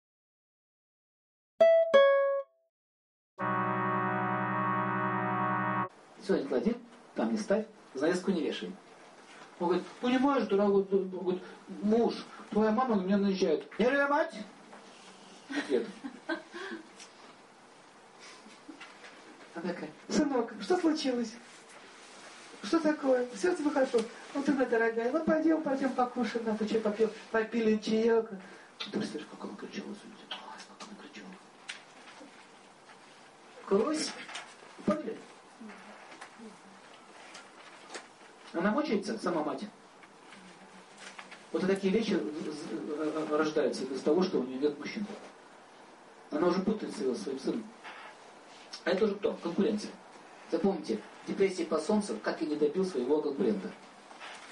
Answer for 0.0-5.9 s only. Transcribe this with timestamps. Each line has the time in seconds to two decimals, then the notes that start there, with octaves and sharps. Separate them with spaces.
1.60 E5
1.94 C#5
3.39 B2 F#3 G3 D#4 F#4